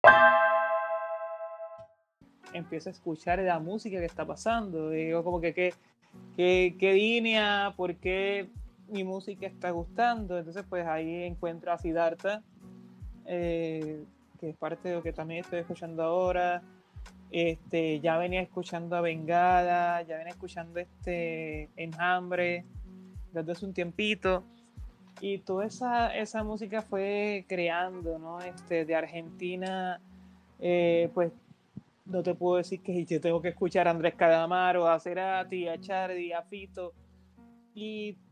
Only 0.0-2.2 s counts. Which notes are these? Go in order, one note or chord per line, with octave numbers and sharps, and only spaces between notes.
E5 G#5 C6 D6 G6 A6